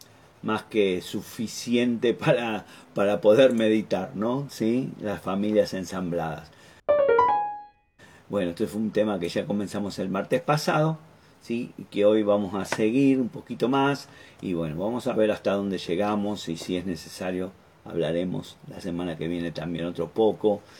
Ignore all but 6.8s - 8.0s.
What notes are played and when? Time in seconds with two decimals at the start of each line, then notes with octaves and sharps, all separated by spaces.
6.89 D5
6.99 C#5
7.09 A#4
7.18 B5
7.28 G#5